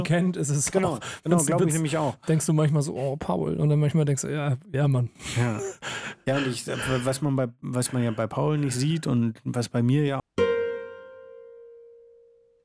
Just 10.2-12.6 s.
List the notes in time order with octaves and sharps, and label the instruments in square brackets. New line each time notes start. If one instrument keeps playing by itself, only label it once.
[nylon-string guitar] A#4 C5